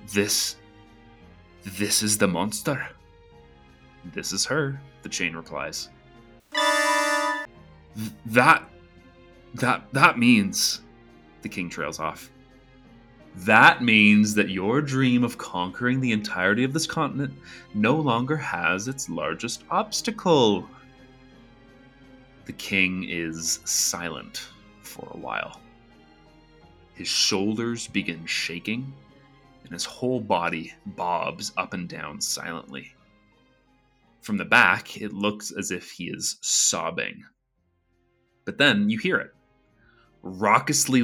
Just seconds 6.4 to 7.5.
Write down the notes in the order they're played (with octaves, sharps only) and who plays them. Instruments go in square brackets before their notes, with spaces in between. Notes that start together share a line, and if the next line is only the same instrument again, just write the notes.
[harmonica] D4 D#4 [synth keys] B5 A6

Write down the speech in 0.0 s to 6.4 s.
this. This is the monster. This is her, the chain replies.